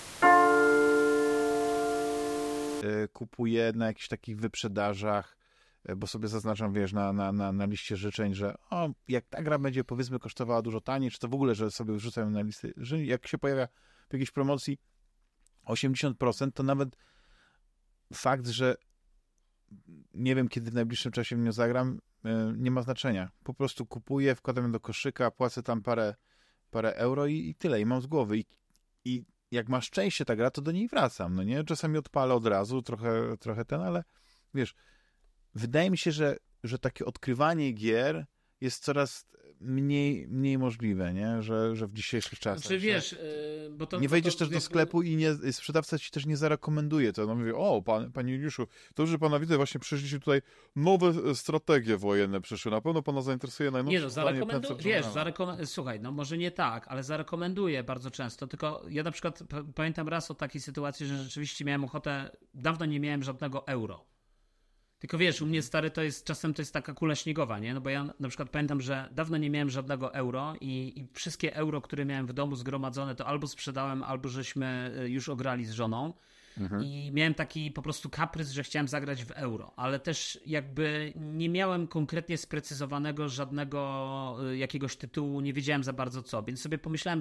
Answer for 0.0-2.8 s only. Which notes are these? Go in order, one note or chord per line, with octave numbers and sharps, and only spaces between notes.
D3 F4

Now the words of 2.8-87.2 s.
kupuję na jakichś takich wyprzedażach, y, bo sobie zaznaczam, wiesz, na, na, na, na liście życzeń, że o, jak ta gra będzie, powiedzmy, kosztowała dużo taniej, czy to w ogóle, że sobie wrzucają na listy, że jak się pojawia w jakiejś promocji 80%, to nawet fakt, że nie wiem, kiedy w najbliższym czasie w nią zagram, nie ma znaczenia. Po prostu kupuję, wkładam do koszyka, płacę tam parę, parę euro i, i tyle, i mam z głowy. I, I jak ma szczęście ta gra, to do niej wracam, no nie? Czasami odpalę od razu, trochę, trochę ten, ale wiesz, wydaje mi się, że, że takie odkrywanie gier jest coraz mniej, mniej możliwe, nie? Że, że w dzisiejszych czasach. Czy znaczy, wiesz, bo to, nie wejdziesz to, to, też do sklepu i nie, sprzedawca ci też nie zarekomenduje to. No mówi, o, pan, panie Juliuszu, to, że pana widzę, właśnie przyszliście tutaj nowe strategie wojenne przyszły. Na pewno pana zainteresuje najnowsze Nie no, zarekomenduję, wiesz, zarekom słuchaj, no może nie tak, ale zarekomenduję bardzo często, tylko ja na przykład pamiętam raz o takiej sytuacji, że rzeczywiście miałem ochotę, dawno nie miałem żadnego euro tylko wiesz, u mnie stary to jest, czasem to jest taka kula śniegowa, nie? No bo ja na przykład pamiętam, że dawno nie miałem żadnego euro i, i wszystkie euro, które miałem w domu zgromadzone, to albo sprzedałem, albo żeśmy e, już ograli z żoną. Mhm. I miałem taki po prostu kaprys, że chciałem zagrać w euro, ale też jakby nie miałem konkretnie sprecyzowanego żadnego e, jakiegoś tytułu, nie wiedziałem za bardzo co, więc sobie pomyślałem,